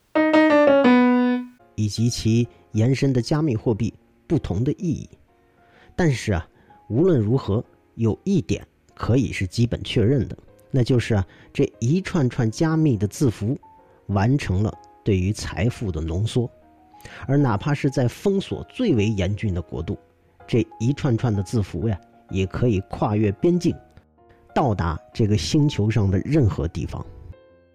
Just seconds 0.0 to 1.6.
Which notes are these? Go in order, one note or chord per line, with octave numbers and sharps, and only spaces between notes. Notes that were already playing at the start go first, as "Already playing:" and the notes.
D#4
D#4
D4
C#4
B3